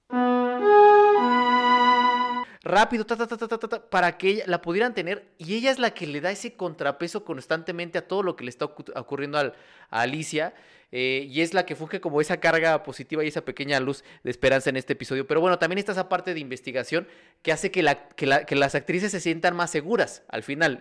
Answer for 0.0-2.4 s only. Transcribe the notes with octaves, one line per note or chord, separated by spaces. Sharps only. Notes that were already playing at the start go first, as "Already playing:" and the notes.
B3
G#4 G#5
B3 B5